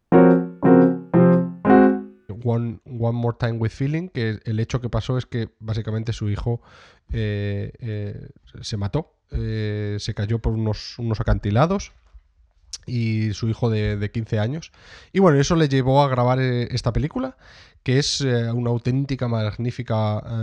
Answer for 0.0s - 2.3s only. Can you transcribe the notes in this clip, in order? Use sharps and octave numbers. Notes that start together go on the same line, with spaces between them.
F3 C4 F#4 A#4 C#5
C#3 F3 C4 F#4 A#4
C3 F3 C4
G#3 C4 F#4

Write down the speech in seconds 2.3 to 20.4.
One, One More Time with Feeling, que el hecho que pasó es que básicamente su hijo eh, eh, se mató, eh, se cayó por unos, unos acantilados y su hijo de, de 15 años. Y bueno, eso le llevó a grabar esta película, que es una auténtica, magnífica